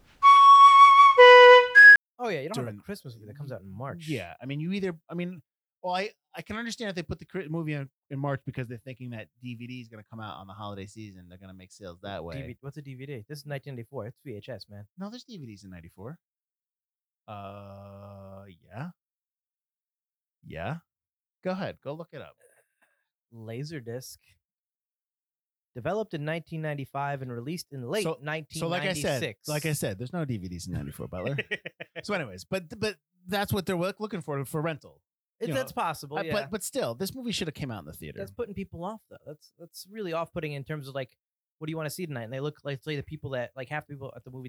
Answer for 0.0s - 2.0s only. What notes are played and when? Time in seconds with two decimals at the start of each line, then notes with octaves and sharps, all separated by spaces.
0.23 C#6
1.18 B4
1.75 G#6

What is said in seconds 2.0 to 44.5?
Oh yeah, you don't have a Christmas movie that comes out in March. Yeah, I mean, you either. I mean, well, I I can understand if they put the movie in, in March because they're thinking that DVD is going to come out on the holiday season. They're going to make sales that way. DVD, what's a DVD? This is 1994. It's VHS, man. No, there's DVDs in '94. Uh, yeah, yeah. Go ahead, go look it up. Laserdisc. Developed in 1995 and released in late So- 1996. So, like I said, like I said, there's no DVDs in '94, Butler. so, anyways, but but that's what they're look- looking for for rental. It- you know, that's possible. Yeah. But but still, this movie should have came out in the theater. that's putting people off though. That's that's really off putting in terms of like, what do you want to see tonight? And they look like say the people that like half the people at the movie